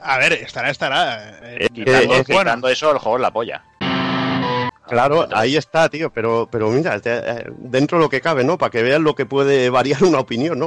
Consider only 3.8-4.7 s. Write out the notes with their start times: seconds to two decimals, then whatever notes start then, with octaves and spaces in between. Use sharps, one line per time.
3.82 C3 F#3
4.43 B2 B4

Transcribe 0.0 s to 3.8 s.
a ver, estará, estará. eh, Eh, quitando, quitando eso, el juego es la polla.